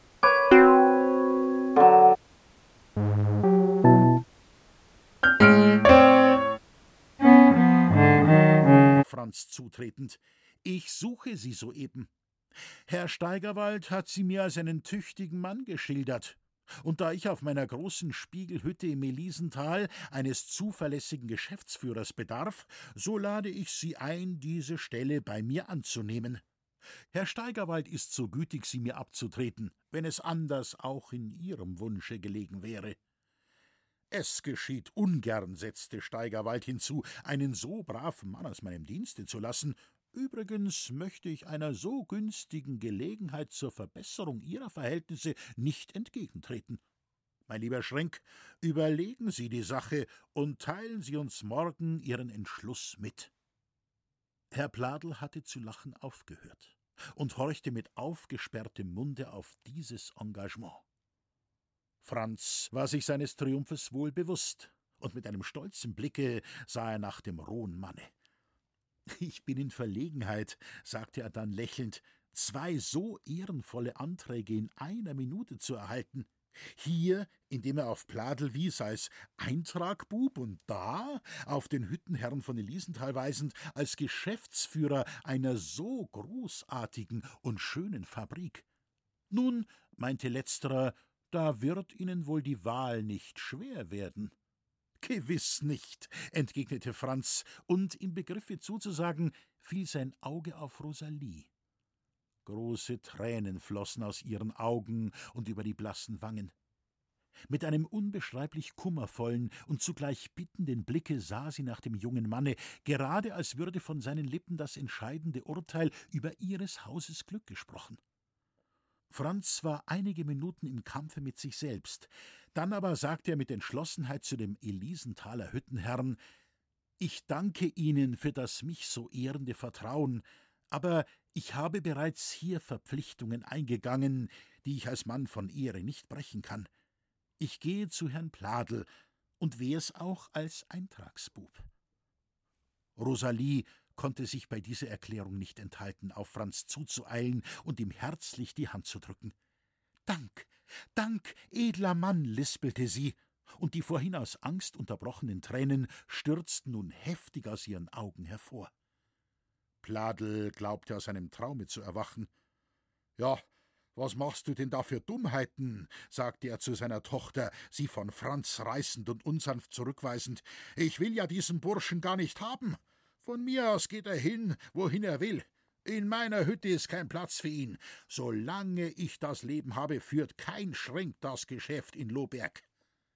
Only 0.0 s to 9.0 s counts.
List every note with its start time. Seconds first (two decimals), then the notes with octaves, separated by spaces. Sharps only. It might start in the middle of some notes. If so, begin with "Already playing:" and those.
0.23 B4 C#5 D6
0.51 C4 F#4
1.76 D3 F#3
2.96 G#2
3.44 F#3 G4
3.84 B2 E4 A5
5.23 F6 G6
5.40 A2 G#3 F6 D7
5.85 C4 C#5 D5
7.21 B3 C#4
7.54 F3 B3
7.91 G#2 D3
8.26 D#3 F#3
8.64 C#3